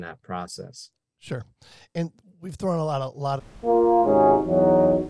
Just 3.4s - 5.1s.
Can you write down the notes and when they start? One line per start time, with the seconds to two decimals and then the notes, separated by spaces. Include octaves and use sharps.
3.64 A#3 F4
4.04 G#1 G#2 C3 C#4 D#4 G#4
4.45 E2 F#3 D#4